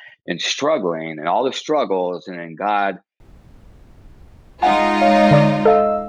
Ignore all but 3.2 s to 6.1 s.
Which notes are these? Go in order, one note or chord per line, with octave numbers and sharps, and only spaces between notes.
G#3 D#4 F4 F#5 G#5
C#5 F5
D3 D5 D6
A4 D#5 F5 E6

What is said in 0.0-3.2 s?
and struggling and all the struggles, and then God